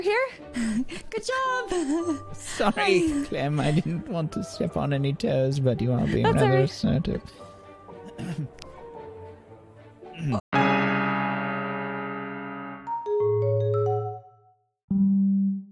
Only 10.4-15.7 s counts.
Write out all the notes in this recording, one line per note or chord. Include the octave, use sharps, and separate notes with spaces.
C2 C#3 G#5
A#5
G#4
A2
C#5
G#4
E6
F#5
G3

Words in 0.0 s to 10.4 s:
here? Good job. Sorry, Clem. I didn't want to step on any toes, but you are being That's rather right. assertive. what